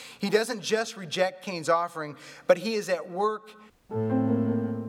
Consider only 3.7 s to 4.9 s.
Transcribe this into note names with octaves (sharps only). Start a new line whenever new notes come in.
A2 A4
C4
A#3
A#3